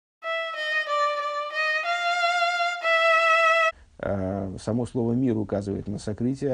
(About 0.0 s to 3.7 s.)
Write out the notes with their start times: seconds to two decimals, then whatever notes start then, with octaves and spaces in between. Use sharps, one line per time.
0.24 E5
0.56 D#5
0.89 D5
1.21 D5
1.53 D#5
1.86 F5
2.83 E5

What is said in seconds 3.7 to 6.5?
Само слово мир указывает на сокрытие